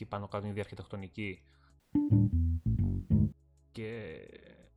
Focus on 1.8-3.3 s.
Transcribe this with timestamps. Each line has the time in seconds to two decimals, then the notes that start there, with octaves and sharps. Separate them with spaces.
1.95 D4
2.10 D2 A2 G3 D4
2.32 E2
2.66 A1
2.78 F#1
3.10 F1 D2 G#2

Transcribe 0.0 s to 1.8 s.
πάνω κάτω την ίδια αρχιτεκτονική